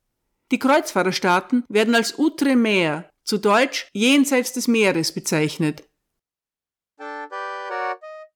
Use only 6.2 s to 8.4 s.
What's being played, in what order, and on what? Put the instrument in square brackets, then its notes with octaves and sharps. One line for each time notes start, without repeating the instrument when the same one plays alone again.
[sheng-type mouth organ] D4 A4 G5 A5
G4 B4 D5 G6
F#4 A#4 C#5 D5 F#5
D#5